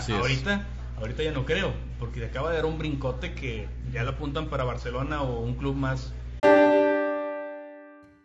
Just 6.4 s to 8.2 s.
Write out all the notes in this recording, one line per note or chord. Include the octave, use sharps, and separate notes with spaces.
D4 G4